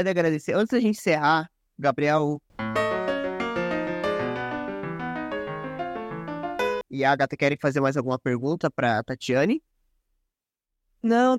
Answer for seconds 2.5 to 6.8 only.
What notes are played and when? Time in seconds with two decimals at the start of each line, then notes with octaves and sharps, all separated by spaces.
2.59 A2
2.75 A3 D#5
2.91 F#3
3.08 C#4
3.24 F#3
3.40 A#3
3.56 F3
3.71 D#4
3.87 F3
4.03 G#3 D5
4.19 B2
4.36 B3
4.51 D4
4.68 G3
4.83 E3
4.99 B3
5.16 D#4
5.31 G#3 C#5
5.47 D#3
5.64 C4
5.79 F4
5.95 A3
6.11 E3
6.28 D4
6.43 F4
6.59 G#3 B4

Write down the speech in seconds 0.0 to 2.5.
de agradecer. Antes da gente encerrar, Gabriel